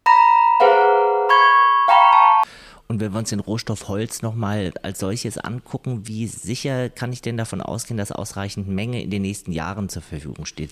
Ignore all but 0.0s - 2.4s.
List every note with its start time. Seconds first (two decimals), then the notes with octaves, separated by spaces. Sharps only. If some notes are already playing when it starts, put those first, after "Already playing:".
0.06 A#5 B5 A#6
0.60 G#4 B4 C5 F5 F#5 A#5
1.29 B5 C#6 G#6
1.88 F5 G5 A#5 B5 C#6
2.13 A5